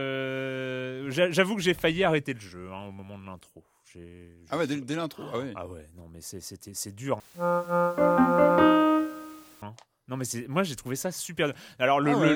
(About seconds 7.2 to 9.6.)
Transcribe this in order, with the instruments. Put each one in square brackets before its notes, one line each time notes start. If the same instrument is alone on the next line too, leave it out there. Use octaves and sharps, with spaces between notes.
[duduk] F3
F3
[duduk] F3 [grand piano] D4
[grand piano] C4
D4
D#4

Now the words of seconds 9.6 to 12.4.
Hein. Non, mais c'est, moi j'ai trouvé ça super. Alors le, Ah ouais.